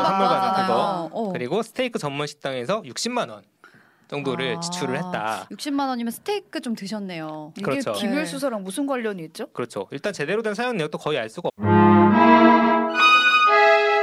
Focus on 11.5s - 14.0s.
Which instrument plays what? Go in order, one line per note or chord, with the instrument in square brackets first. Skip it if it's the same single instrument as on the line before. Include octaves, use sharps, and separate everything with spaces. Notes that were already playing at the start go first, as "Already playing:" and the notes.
[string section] G#2 F3
A#3 E4 G#4
D#6 F#6
G#4 E5